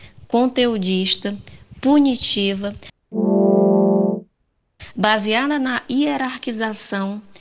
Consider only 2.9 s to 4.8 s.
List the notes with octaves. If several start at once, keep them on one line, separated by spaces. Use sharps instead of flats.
F3 G3 A3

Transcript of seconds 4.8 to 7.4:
baseada na hierarquização